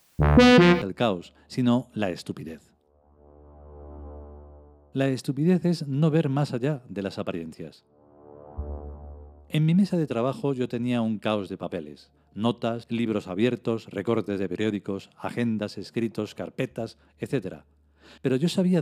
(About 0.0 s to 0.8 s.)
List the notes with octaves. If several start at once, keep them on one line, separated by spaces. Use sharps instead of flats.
D2
B3
F3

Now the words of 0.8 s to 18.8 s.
el caos, sino la estupidez. La estupidez es no ver más allá de las apariencias. En mi mesa de trabajo yo tenía un caos de papeles, notas, libros abiertos, recortes de periódicos, agendas, escritos, carpetas, etc. Pero yo sabía